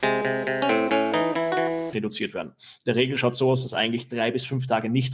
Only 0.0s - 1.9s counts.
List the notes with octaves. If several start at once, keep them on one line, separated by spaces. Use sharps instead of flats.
C3 G#3
C3
C3
C#4
A2 C4
A2 C#4
E3 D#4
E3 E4
F#4
E3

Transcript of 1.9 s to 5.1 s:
reduziert werden. Der Regel schaut so aus, dass eigentlich drei bis fünf Tage nicht